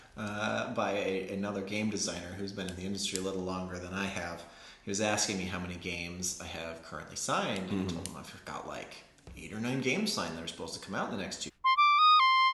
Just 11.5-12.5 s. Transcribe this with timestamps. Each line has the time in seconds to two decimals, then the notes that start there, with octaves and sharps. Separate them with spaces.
11.64 C6
11.77 D6
11.98 D#6
12.20 C6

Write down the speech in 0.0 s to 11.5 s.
uh, by a, another game designer who's been in the industry a little longer than I have. He was asking me how many games I have currently signed, and I told him I've got like eight or nine games signed that are supposed to come out in the next two